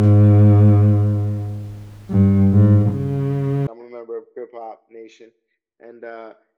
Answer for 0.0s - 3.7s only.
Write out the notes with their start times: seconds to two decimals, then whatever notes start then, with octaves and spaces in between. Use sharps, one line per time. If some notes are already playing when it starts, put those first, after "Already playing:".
Already playing: G#2
2.10 G2
2.52 G#2
2.93 C#3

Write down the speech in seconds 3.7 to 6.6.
I'm a member of Krip-Hop Nation, and uh,